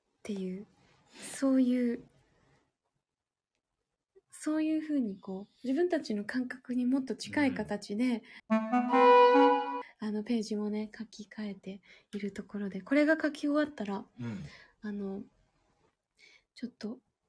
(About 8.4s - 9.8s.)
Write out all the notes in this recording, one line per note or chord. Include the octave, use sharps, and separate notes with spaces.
A3
B3
C4 B4
C#4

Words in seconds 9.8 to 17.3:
あのページもね、書き換えているところで、これが書き終わったら、うん。あの、ちょっと